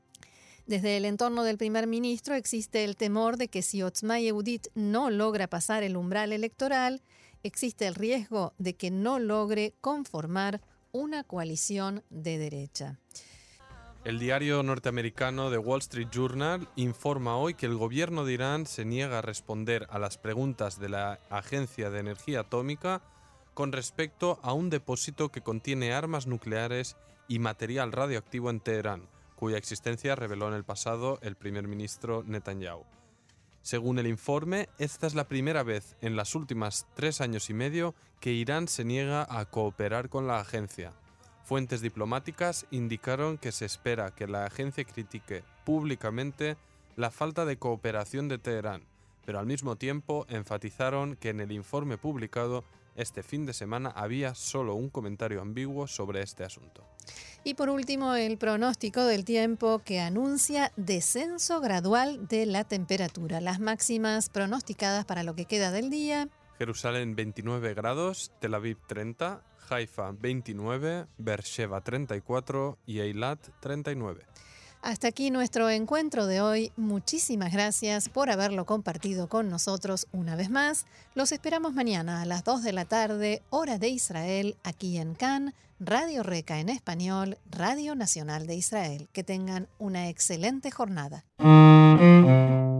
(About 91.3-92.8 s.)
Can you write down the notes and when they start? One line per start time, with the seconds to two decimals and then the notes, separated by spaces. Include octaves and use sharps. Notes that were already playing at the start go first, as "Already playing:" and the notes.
91.41 D#3
91.98 F3
92.26 C3